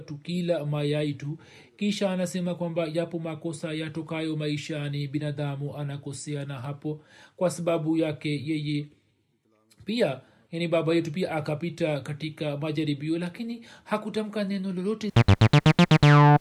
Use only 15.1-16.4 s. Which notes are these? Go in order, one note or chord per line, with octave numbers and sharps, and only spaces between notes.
A#2
G2
A2
D3
D#3
F3
D#3
D3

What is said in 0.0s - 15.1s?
tukila mayai tu. Kisha anasema kwamba yapo makosa yatokayo maishani binadamu anakosea na hapo kwa sababu yake yeye. Pia yani baba yetu pia akapita katika majaribio lakini hakutamka neno lolote